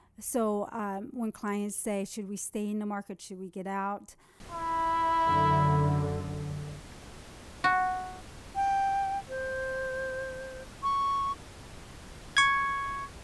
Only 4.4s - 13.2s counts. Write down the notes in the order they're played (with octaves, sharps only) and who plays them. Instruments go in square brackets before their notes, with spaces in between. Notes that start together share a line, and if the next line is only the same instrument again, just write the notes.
[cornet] E4
[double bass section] F#2 D3
[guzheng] F#4
[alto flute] G5
C5
C#6
[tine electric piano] C#6 G#6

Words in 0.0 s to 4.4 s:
So um, when clients say, should we stay in the market? Should we get out?